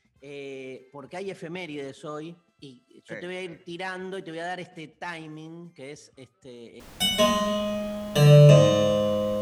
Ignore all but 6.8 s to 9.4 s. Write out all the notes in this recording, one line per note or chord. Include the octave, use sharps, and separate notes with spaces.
F#5
G#3
D3
G#2